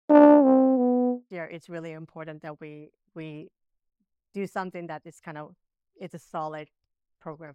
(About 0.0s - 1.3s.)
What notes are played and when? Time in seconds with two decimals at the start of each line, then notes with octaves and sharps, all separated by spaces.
0.10 D4
0.43 C4
0.77 B3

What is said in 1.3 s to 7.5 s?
year it's really important that we we do something that is kind of it's a solid program